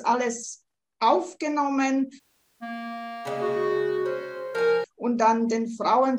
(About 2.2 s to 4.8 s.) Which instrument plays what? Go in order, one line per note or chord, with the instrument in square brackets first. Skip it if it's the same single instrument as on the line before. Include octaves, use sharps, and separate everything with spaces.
[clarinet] A#3
[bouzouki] C#3 F#3 G#3
[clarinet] F#4
[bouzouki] C#4 [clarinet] C5
[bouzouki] F3 G#5 [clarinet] A#4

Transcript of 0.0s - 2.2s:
alles aufgenommen